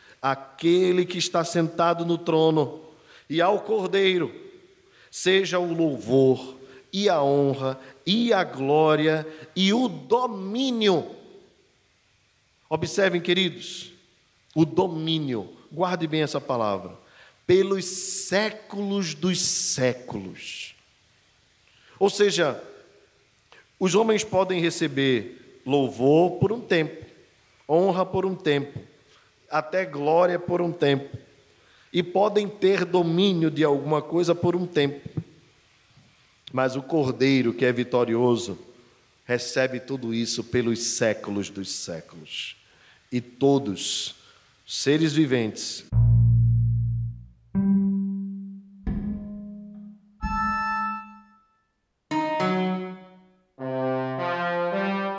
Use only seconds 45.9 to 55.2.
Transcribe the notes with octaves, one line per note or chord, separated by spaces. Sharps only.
A#1
G3
F3 G#3
G#3 A5 E6
D#4
F#3
C3
F3
G3